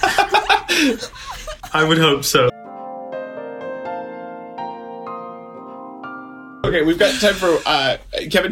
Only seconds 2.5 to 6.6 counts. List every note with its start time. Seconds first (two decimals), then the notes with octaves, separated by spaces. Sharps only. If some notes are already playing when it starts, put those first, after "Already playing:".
Already playing: A3 D5 F5
2.64 D3 G3 C4 G4
3.12 C5 D#5
3.37 A#4 D5
3.61 F3 A#3 D#4 A4 C5
3.85 F5 A5
4.58 F3 A#3 F4 A#4 G5 A#5
5.07 C6 D#6
5.54 C3 G3 C4 D#4
6.03 D6 F6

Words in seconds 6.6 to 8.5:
Okay, we've got time for uh, Kevin.